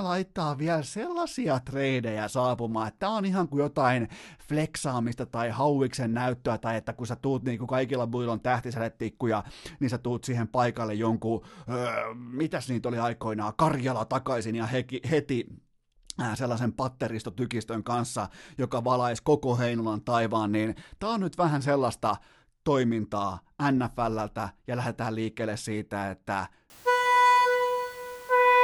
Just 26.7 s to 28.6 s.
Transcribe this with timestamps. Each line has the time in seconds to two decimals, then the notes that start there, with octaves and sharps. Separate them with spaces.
26.87 B4
28.31 B4